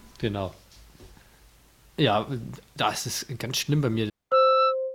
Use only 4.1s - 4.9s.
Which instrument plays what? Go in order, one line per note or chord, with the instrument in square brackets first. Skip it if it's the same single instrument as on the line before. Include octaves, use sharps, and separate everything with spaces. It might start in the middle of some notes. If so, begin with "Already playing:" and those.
[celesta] C5 [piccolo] E6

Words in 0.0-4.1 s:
Genau. Ja, das ist ganz schlimm bei mir.